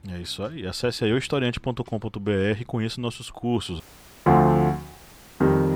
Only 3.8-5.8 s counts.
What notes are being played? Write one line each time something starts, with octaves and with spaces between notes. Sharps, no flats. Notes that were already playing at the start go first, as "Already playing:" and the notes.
D2 D3 F3 A3 C4
F2 D#3 G3